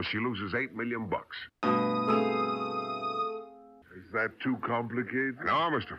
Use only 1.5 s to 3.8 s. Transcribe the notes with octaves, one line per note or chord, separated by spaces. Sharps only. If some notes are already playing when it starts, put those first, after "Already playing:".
G2 B2 A3 D#6
A3 C4 G#4 F5 E6 D#7